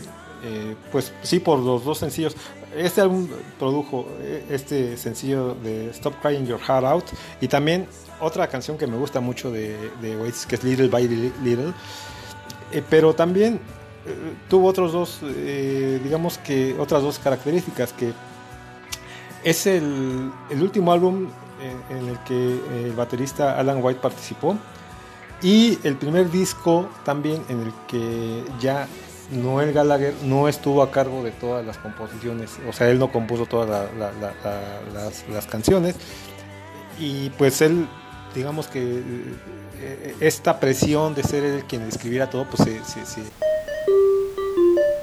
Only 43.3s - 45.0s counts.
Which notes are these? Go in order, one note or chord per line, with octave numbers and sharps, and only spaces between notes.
D#5
D5
D#5
G4
G4
F4
D5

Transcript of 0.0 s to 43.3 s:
pues sí, por los dos sencillos. Este álbum produjo este sencillo de Stop Crying Your Heart Out y también otra canción que me gusta mucho de, de Oasis, que es Little by Little. pero también tuvo otros dos, digamos que otras dos características que es el, último álbum en, el que el baterista Alan White participó y el primer disco también en el que ya Noel Gallagher no estuvo a cargo de todas las composiciones, o sea, él no compuso todas las, canciones y pues él, digamos que eh, esta presión de ser él quien escribiera todo, pues se,